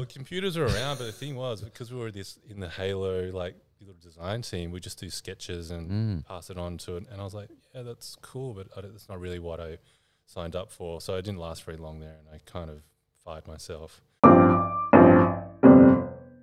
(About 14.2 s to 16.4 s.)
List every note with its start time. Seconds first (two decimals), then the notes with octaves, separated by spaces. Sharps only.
14.24 A1 G2 F3 C4 D6
14.93 A1 G2 F3 C4
15.63 G1 F2 C3 G3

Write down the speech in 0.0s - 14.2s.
Well, computers are around, but the thing was because we were this in the Halo like little design team, we just do sketches and Mm. pass it on to it. And I was like, yeah, that's cool, but that's not really what I signed up for. So I didn't last very long there, and I kind of fired myself.